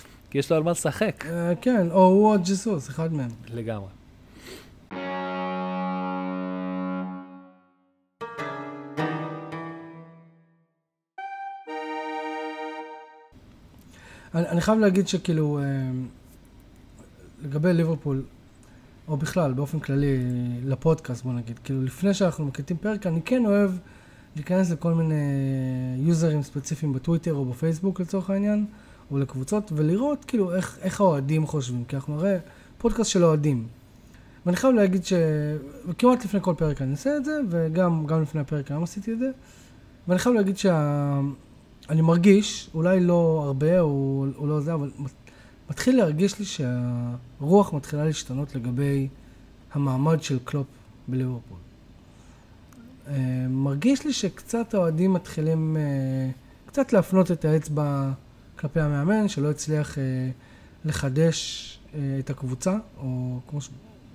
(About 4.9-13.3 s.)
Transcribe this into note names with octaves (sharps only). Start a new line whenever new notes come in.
F#2 C#4
A#3
C#3 D4 G#4 E5
D#3 E3 G3 B3 D#4
E3
G5
D#4 A#4 G5 A#5